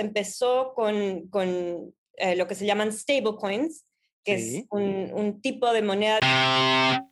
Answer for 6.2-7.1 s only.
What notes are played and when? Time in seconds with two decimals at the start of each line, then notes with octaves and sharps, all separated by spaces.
6.22 C3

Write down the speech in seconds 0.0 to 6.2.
empezó con, con eh, lo que se llaman stablecoins, que es un, un, tipo de moneda